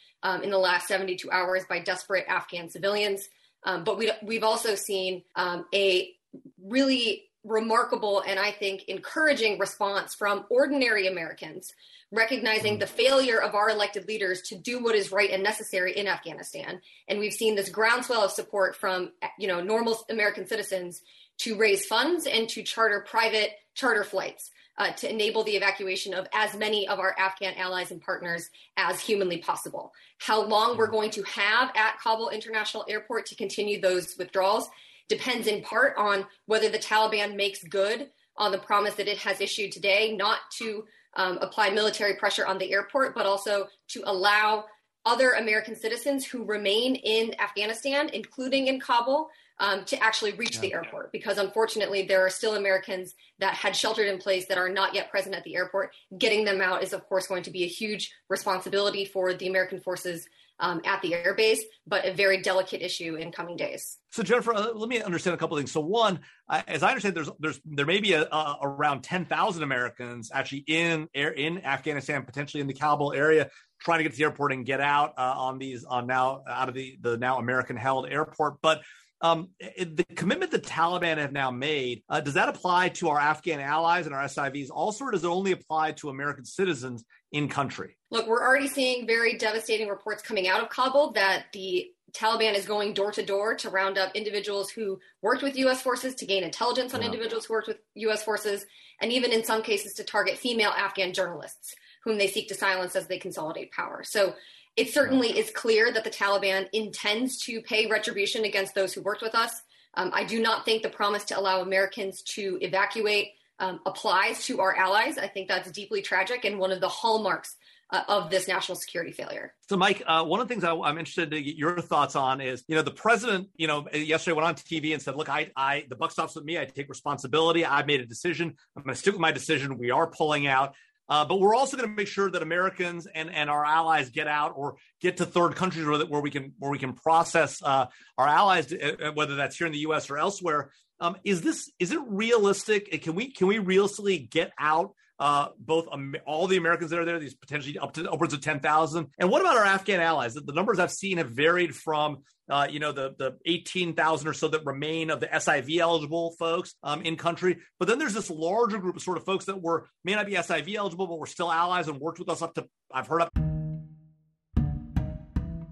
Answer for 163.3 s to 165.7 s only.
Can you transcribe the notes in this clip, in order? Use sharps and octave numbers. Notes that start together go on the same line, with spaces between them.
D#3
D3
D#3
E3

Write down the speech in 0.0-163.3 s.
um, in the last 72 hours by desperate Afghan civilians, um, but we, we've also seen um, a really remarkable and I think encouraging response from ordinary Americans recognizing the failure of our elected leaders to do what is right and necessary in Afghanistan. And we've seen this groundswell of support from, you know, normal American citizens to raise funds and to charter private charter flights uh, to enable the evacuation of as many of our Afghan allies and partners as humanly possible. How long we're going to have at Kabul International Airport to continue those withdrawals depends in part on whether the Taliban makes good on the promise that it has issued today not to um, apply military pressure on the airport, but also to allow other American citizens who remain in Afghanistan, including in Kabul, um, to actually reach yeah. the airport. Because unfortunately, there are still Americans that had sheltered in place that are not yet present at the airport. Getting them out is, of course, going to be a huge responsibility for the American forces um, at the airbase, but a very delicate issue in coming days. So Jennifer, uh, let me understand a couple things. So one, uh, as I understand, there's there's there may be a, uh, around ten thousand Americans actually in air in Afghanistan, potentially in the Kabul area, trying to get to the airport and get out uh, on these on now out of the the now American held airport, but. Um, the commitment the Taliban have now made, uh, does that apply to our Afghan allies and our SIVs also, or does it only apply to American citizens in country? Look, we're already seeing very devastating reports coming out of Kabul that the Taliban is going door to door to round up individuals who worked with U.S. forces to gain intelligence on yeah. individuals who worked with U.S. forces, and even in some cases to target female Afghan journalists whom they seek to silence as they consolidate power. So it certainly is clear that the Taliban intends to pay retribution against those who worked with us. Um, I do not think the promise to allow Americans to evacuate um, applies to our allies. I think that's deeply tragic and one of the hallmarks uh, of this national security failure. So, Mike, uh, one of the things I, am interested to get your thoughts on is, you know, the president, you know, yesterday went on TV and said, "Look, I, I, the buck stops with me. I take responsibility. I've made a decision. I'm going to stick with my decision. We are pulling out." Uh, but we're also going to make sure that Americans and, and our allies get out or get to third countries where, where we can where we can process uh, our allies, to, uh, whether that's here in the U.S. or elsewhere. Um, is this is it realistic? Can we can we realistically get out uh, both um, all the Americans that are there, these potentially up to upwards of 10,000. And what about our Afghan allies? The numbers I've seen have varied from uh, you know, the the 18,000 or so that remain of the SIV eligible folks um, in country. But then there's this larger group of sort of folks that were may not be SIV eligible, but were still allies and worked with us up to I've heard up